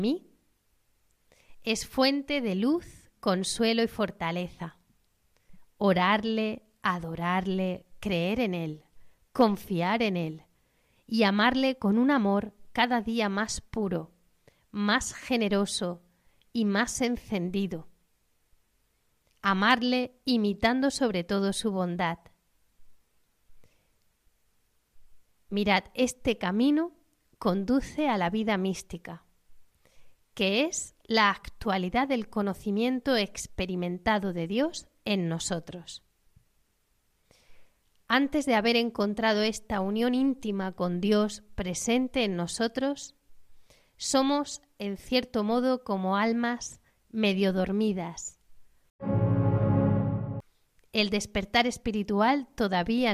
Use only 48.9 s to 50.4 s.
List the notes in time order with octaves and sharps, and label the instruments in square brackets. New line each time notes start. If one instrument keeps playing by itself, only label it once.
[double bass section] G#1 A#2 D3 F3 G#3 C#4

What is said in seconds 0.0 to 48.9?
mí. Es fuente de luz, consuelo y fortaleza. Orarle, adorarle, creer en Él confiar en Él y amarle con un amor cada día más puro, más generoso y más encendido. Amarle imitando sobre todo su bondad. Mirad, este camino conduce a la vida mística, que es la actualidad del conocimiento experimentado de Dios en nosotros. Antes de haber encontrado esta unión íntima con Dios presente en nosotros, somos, en cierto modo, como almas medio dormidas.